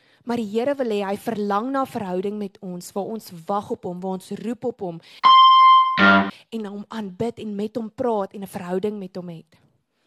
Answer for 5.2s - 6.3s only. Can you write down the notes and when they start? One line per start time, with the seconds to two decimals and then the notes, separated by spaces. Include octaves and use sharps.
5.25 C6
5.99 G2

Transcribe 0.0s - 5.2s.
Maar die Here wil hê hy verlang na verhouding met ons, waar ons wag op hom, waar ons roep op hom